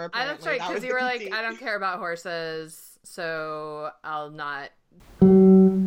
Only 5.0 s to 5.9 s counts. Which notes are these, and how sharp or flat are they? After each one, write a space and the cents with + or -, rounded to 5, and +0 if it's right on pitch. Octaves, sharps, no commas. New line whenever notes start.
F#3 +45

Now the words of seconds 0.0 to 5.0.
Apparently. that's right because that you were like, I don't care about horses so I'll not